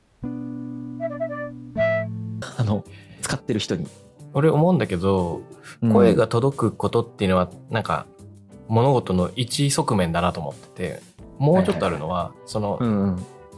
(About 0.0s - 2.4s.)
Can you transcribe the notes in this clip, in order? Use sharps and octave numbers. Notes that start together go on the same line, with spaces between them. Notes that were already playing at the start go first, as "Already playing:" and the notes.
B2 B3 D4
E5
D5
E5
D5
A2 F3 A3 E5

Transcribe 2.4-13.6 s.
あの、使ってる人に。俺思うんだけど、声が届くことっていうのは、なんか、物事の一側面だなと思ってて、もうちょっとあるのは、そのう、んうん。